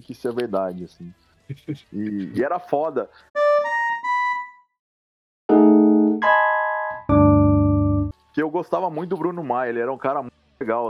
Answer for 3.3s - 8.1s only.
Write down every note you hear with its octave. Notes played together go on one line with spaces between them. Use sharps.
D5
A#5
B5
A3 D#4 G#4 A4 F#5
D#5 G#5 A5 B5 C6 G#6
D2 G2 D4 D6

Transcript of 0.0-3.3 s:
que isso é verdade, assim. E, e era foda,